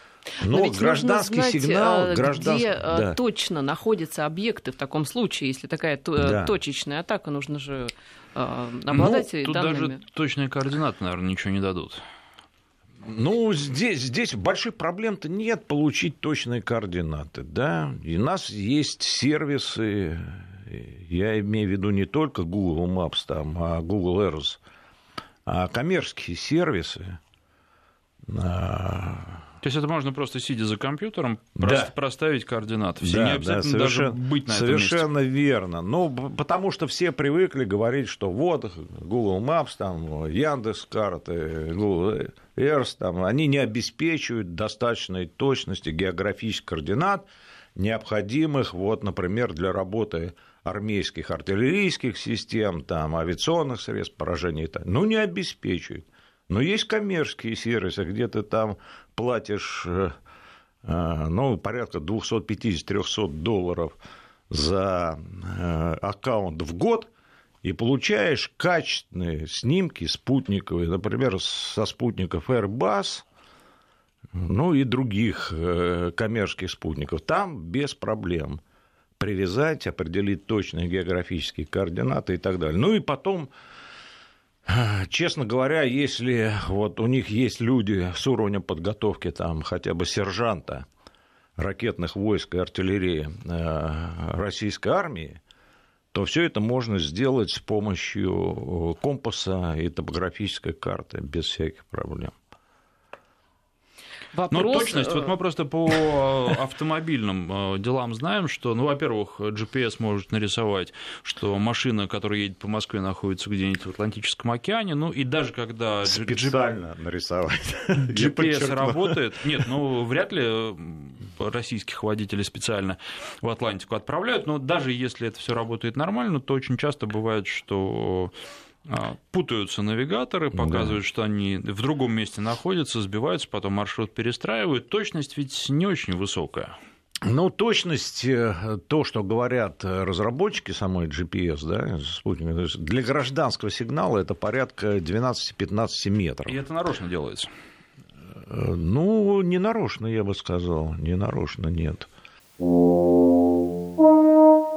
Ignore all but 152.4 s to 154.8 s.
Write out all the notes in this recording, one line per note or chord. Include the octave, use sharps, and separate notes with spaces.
F2
D#4